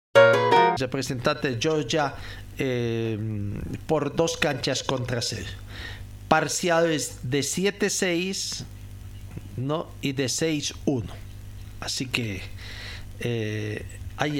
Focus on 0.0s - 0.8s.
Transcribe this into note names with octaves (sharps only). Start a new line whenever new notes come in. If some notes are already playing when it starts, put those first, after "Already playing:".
A#2 A#4 C#5
G#4 B4
F3 G#3 F#4 A#4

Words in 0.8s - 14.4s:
representante de Georgia eh, por dos canchas contra cero. Parciales de 7-6 ¿no? y de 6-1. Así que eh, ahí